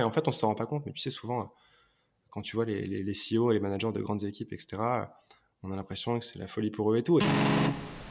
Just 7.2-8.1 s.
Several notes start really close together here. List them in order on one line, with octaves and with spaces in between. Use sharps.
G#3 E3 C#3